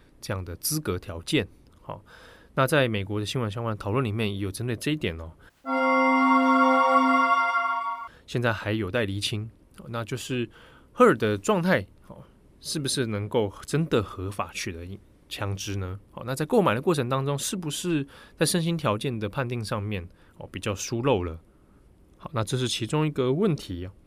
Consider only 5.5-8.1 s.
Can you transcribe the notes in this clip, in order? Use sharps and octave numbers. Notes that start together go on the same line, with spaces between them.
C4 F5 A#5 C#6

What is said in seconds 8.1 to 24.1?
现在还有待厘清。那就是赫尔的状态，哦，是不是能够真的合法取得？枪支呢？好，那在购买的过程当中，是不是在身心条件的判定上面哦比较疏漏了？好，那这是其中一个问题。